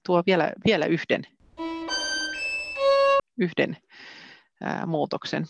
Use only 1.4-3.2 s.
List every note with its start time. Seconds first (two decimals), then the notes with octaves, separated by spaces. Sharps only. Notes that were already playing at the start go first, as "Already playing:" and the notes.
1.59 E4
1.89 G6
2.36 E7
2.77 C#5